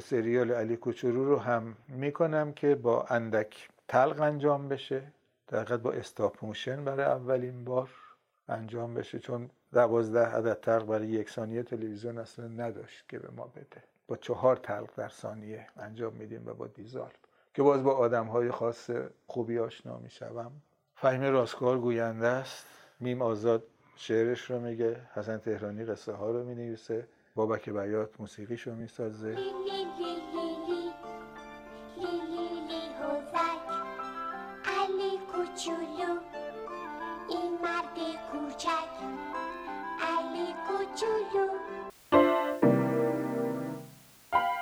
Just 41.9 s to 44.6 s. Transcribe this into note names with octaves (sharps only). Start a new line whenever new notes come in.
D4 F4 C5 E5
C3 D#3 E3 G3 A#3
F5 G5 B5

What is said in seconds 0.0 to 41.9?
سریال علی کوچولو رو هم می‌کنم که با اندک طلق انجام بشه. در با stop motion برای اولین بار انجام بشه چون دوازده عدد تلق برای یک ثانیه تلویزیون اصلا نداشت که به ما بده. با چهار تلق در ثانیه انجام میدیم و با دیزال که باز با آدم های خاص خوبی آشنا می‌شوم. فهیم راستکار گوینده است. میم آزاد شعرش رو میگه حسن تهرانی قصه ها رو می‌نویسه بابک بیات موسیقیش رو می‌سازه.